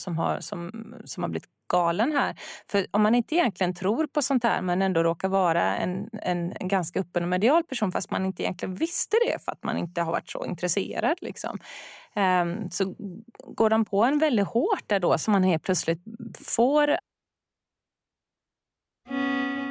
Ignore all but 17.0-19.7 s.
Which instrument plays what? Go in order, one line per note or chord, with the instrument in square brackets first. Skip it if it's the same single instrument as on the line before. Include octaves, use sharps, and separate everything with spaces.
[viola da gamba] B3 C#4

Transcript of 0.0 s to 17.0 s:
som har, som, som har blivit galen här. För om man inte egentligen tror på sånt här men ändå råkar vara en, en, en ganska öppen och medial person fast man inte egentligen visste det för att man inte har varit så intresserad. Liksom. Ehm, så går de på en väldigt hårt där då så man helt plötsligt får